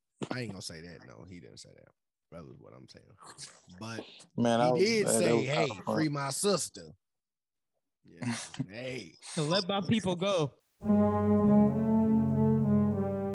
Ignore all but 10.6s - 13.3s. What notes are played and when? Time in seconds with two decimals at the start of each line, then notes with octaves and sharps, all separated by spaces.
10.83 G2 G#3
11.43 F#2 C#3 G#3
11.74 A3
12.04 F#2 C#3
12.34 A3
12.64 G2 G#3
12.95 G3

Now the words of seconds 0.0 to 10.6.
I ain't gonna say that. No, he didn't say that. That was what I'm saying. But Man, I he was- did man, say, was "Hey, free my sister." Yeah. hey, let my people go.